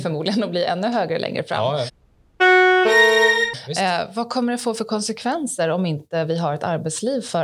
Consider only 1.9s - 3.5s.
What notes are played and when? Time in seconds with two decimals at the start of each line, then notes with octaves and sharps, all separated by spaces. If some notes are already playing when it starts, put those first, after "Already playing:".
2.40 F#4
2.85 A3 A#4 A#6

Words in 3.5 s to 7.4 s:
Ja, eh, vad kommer det få för konsekvenser om inte vi har ett arbetsliv för